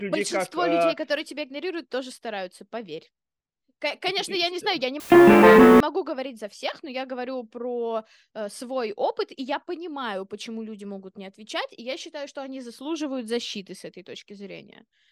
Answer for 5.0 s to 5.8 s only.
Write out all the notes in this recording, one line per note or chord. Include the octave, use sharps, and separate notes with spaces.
C#3 F4
D3 G#3
F3 A4
F#3 B3